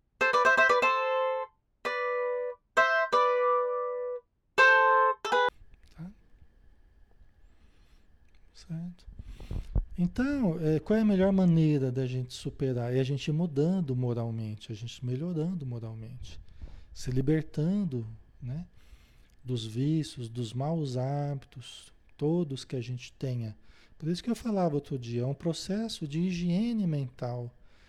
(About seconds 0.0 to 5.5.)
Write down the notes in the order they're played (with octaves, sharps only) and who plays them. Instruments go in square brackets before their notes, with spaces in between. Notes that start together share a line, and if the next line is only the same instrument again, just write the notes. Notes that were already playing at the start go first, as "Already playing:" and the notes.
[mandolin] A4 C5
B4 D5
C5 E5
C5 E5
B4 D5
A4 C5
B4 D5
C5 E5
B4 D5
A4 C5
A4
G#4 B4